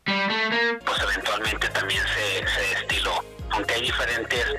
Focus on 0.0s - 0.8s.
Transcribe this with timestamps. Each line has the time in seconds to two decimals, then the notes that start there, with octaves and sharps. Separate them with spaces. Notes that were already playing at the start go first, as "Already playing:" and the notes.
0.08 G3
0.30 A3
0.52 A#3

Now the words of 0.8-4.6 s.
pues eventualmente también se, se destiló. Aunque hay diferentes